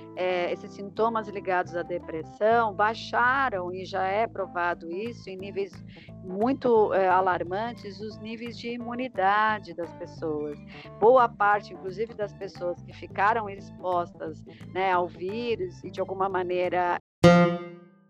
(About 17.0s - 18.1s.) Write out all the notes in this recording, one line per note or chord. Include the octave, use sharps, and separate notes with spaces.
F3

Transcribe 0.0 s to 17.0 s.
é, esses sintomas ligados à depressão baixaram, e já é provado isso, em níveis muito é, alarmantes, os níveis de imunidade das pessoas. Boa parte, inclusive, das pessoas que ficaram expostas né, ao vírus e, de alguma maneira,